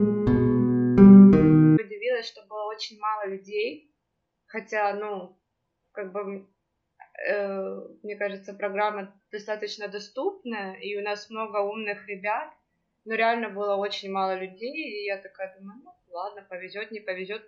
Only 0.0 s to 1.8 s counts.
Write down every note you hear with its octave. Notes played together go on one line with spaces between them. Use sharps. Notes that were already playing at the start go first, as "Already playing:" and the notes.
Already playing: A#2 G#3
B2
G3
D#3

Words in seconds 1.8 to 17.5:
удивилась, что было очень мало людей, хотя, ну, как бы, э, мне кажется, программа достаточно доступная, и у нас много умных ребят, но реально было очень мало людей, и я такая думаю, ну, ладно, повезет, не повезет,